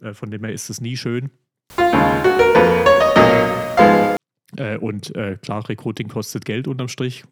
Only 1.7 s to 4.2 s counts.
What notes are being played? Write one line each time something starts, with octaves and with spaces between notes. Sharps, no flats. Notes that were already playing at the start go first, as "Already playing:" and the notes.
F4
D#2 C#3 G#3
F#4
A#4
F2 F3 A#3 B4
C#5
D#5
B1 A#2 F#3 A#3 D#5
G#2 F3 G#3 B3 F5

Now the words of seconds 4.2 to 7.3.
Äh, und äh, klar, Recruiting kostet Geld unterm Strich.